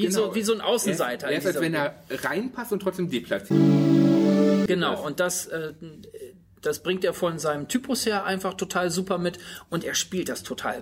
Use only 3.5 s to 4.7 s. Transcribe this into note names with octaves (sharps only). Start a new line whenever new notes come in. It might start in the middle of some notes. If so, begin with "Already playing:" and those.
Already playing: D3 G3 C#4 E4
G3 D4 A4